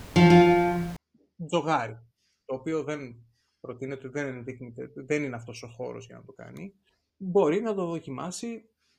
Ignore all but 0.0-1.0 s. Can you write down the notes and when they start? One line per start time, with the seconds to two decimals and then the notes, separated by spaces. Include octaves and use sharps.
0.16 F3 F4
0.30 F4